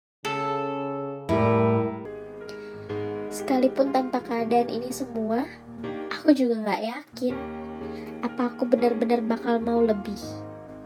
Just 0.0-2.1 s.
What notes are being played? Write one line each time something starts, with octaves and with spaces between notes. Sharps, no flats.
C#3 A4
A2 G3 E4 A#4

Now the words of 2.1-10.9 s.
Sekalipun tanpa keadaan ini semua, aku juga gak yakin apa aku benar-benar bakal mau lebih.